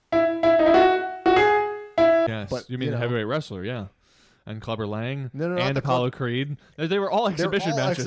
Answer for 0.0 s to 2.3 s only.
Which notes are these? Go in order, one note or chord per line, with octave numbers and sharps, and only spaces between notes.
E4
E4
D#4
E4
F#4
F#4
G#4
E4